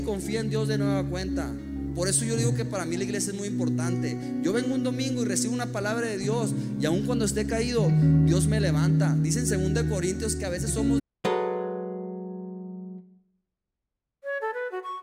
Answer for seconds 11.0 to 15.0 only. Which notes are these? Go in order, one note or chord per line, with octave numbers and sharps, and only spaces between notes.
F#3 G#3 A4 B4
C#5
A4
B4
F#4
C#6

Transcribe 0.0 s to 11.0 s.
confía en Dios de nueva cuenta. Por eso yo digo que para mí la iglesia es muy importante. Yo vengo un domingo y recibo una palabra de Dios y aun cuando esté caído, Dios me levanta. Dicen 2 Corintios que a veces somos